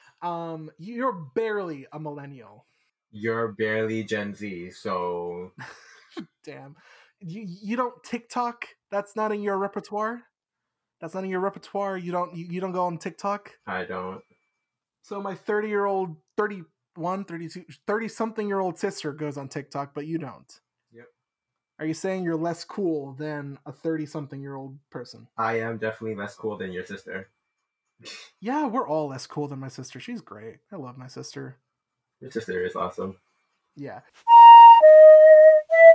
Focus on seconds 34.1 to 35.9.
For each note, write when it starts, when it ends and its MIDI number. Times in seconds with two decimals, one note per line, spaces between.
34.27 34.81 82
34.81 35.57 75
35.71 35.88 76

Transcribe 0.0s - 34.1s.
Um, you're barely a millennial. You're barely Gen Z, so Damn. You you don't TikTok? That's not in your repertoire? That's not in your repertoire. You don't you, you don't go on TikTok? I don't. So my 30-year-old 31, 32, 30 something year old sister goes on TikTok, but you don't. Yep. Are you saying you're less cool than a 30 something year old person? I am definitely less cool than your sister. Yeah, we're all less cool than my sister. She's great. I love my sister. Your sister is awesome. Yeah.